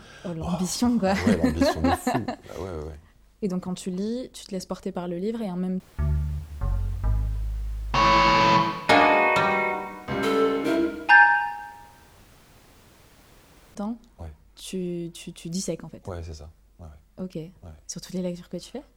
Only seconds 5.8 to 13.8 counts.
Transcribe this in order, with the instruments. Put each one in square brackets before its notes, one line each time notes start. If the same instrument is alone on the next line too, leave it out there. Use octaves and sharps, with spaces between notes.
[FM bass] D2
F#1
G#1
[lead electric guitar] E3 C#5
[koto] G#3 A#3 D4 [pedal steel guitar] D#4 F#4 B4
[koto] G3
[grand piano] C#2 G3
[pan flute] A4
[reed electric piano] D#4 E4 [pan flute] A#4
[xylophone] G#5 A#5 G6 A6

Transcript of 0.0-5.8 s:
Oh, l'ambition, quoi. Ah ouais, l'ambition de fou. Ah ouais, ouais, ouais. Et donc quand tu lis, tu te laisses porter par le livre et en même